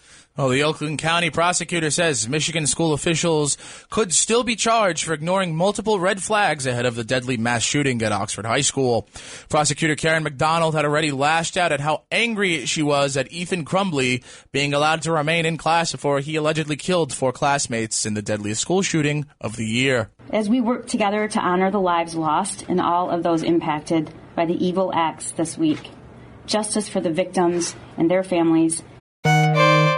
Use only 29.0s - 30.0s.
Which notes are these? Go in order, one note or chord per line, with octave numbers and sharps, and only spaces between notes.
D#3 F#5
C5 D5